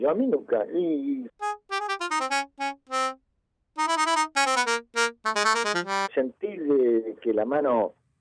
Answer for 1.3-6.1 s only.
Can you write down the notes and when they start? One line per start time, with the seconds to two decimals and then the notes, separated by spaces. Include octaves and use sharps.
1.42 G#4
1.71 G4
1.80 G#4
1.89 G4
2.01 F4
2.11 D#4
2.20 C4
2.31 C#4
2.60 C#4
2.90 C4
3.78 D#4
3.87 E4
3.97 D#4
4.07 E4
4.16 D#4
4.36 C#4
4.46 C4
4.56 B3
4.67 A#3
4.96 A#3
5.25 A3
5.35 G#3
5.45 A3
5.55 A#3
5.65 G#3
5.75 F3
5.85 G3